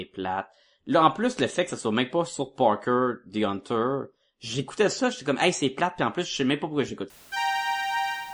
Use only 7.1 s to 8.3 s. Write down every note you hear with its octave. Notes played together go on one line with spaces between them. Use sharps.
G5 A#5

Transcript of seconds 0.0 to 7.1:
est plate. Là, en plus, le fait que ça soit même pas sur Parker, The Hunter, j'écoutais ça, j'étais comme, hey, c'est plate, puis en plus, je sais même pas pourquoi j'écoute